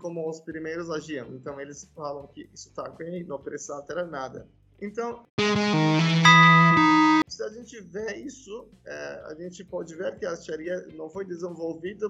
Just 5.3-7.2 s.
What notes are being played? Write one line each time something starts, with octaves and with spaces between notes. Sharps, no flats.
G#3
G#3
D#3
E3
B5 D#6 G#6 B6 E7
D#4